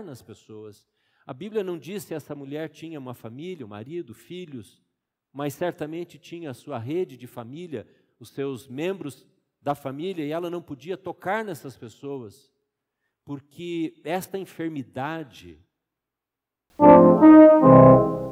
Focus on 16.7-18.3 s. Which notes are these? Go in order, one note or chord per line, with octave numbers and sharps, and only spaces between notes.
G#2 F3 A3 C4 D4
D#4
C2 C3 E3 G#3 C4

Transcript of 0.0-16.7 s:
nas pessoas. A Bíblia não diz se essa mulher tinha uma família, um marido, filhos, mas certamente tinha a sua rede de família, os seus membros da família, e ela não podia tocar nessas pessoas, porque esta enfermidade